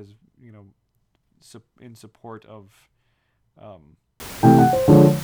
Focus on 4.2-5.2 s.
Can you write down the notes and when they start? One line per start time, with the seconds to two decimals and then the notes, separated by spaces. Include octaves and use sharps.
4.43 C3 E3 A3 G5
4.58 F#5
4.73 C5
4.88 D3 F3 G#3 C#5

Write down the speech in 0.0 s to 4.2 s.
is, you know, in support of um,